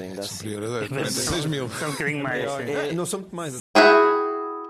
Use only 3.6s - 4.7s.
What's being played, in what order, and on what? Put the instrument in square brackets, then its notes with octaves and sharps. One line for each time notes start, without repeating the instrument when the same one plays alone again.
[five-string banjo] E4 F#4 G#4 G5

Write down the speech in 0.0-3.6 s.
ainda é assim... Superior a 46 mil. São um bocadinho mais. É, não são muito mais.